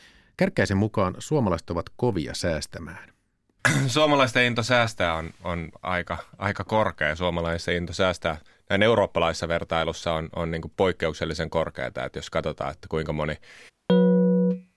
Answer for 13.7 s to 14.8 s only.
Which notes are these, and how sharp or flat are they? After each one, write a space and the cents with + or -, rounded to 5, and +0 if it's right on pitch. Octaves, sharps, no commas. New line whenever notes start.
F#3 -30 B4 -20